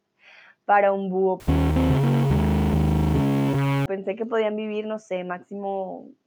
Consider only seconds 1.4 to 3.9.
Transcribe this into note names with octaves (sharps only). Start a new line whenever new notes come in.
D#2 C#4
C4
C#3
A#3
D#2 G#3
D#2
C#3
C#3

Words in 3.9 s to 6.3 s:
Pensé que podían vivir, no sé, máximo